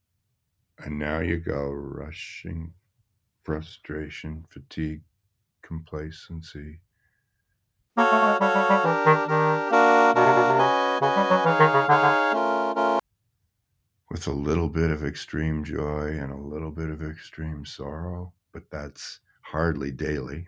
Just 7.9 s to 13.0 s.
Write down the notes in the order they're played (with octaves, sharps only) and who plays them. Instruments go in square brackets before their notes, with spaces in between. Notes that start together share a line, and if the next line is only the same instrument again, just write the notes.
[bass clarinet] A#3 [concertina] F#4 A4 C#5 F5
[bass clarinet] A3
A3
G#3
[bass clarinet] G3 [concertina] F#4 A4 C#5 F5
[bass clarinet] G3
G3
[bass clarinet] E3 [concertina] D4 G4 A#4
[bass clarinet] D#3
[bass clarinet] D#3 [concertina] D4 G4 A#4
[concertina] A#3 D4 F#4 A#4
[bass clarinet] B2 [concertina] A#3 D4 F#4 A#4
[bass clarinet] C3
B2
C3
[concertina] C#4 F#4 B4 D#5 G#5
[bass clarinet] C#3 [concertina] C#4 F#4 B4 D#5 G#5
[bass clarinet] G3
F#3
[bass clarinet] E3 [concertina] D#4 G#4 C#5 F5
[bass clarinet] D#3
C#3
[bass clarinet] D3 [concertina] D#4 G#4 C#5 F5
[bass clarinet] D3
[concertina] A3 C#4 F4 A#4
A3 C#4 F4 A#4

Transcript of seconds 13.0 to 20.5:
with a little bit of extreme joy and a little bit of extreme sorrow, but that's hardly daily.